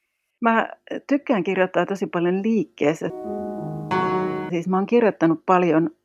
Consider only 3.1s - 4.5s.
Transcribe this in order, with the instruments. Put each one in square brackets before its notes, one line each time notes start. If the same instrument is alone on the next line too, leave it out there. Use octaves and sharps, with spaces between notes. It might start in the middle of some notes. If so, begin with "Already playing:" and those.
Already playing: [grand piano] D#4 F#4
G#3
D#3
[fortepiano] F#3 [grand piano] D#4
[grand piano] F#4